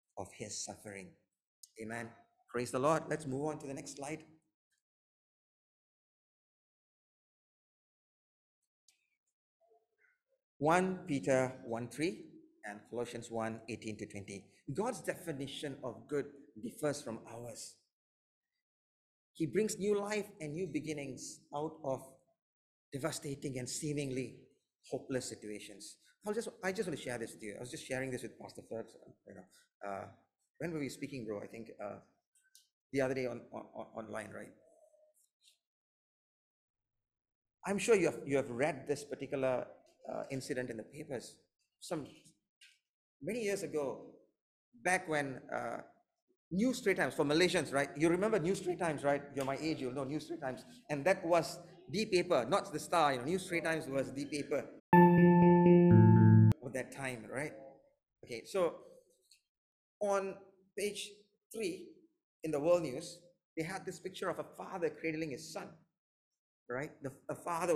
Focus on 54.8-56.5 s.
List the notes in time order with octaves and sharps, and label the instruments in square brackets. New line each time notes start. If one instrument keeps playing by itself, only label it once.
[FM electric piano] F3 A5
F3
F3
F3
A2
A2